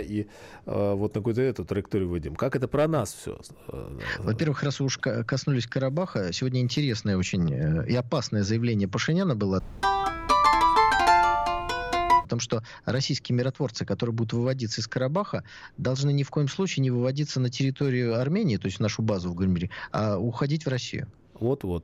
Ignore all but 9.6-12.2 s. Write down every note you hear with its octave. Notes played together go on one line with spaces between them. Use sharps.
G4 G5 B5
E4
D5 B5 D6
A5 C6
E4
B5 D6
A4 A5 C6
G5 B5
F4
F5 A5
D5
F4
B4
F4
B5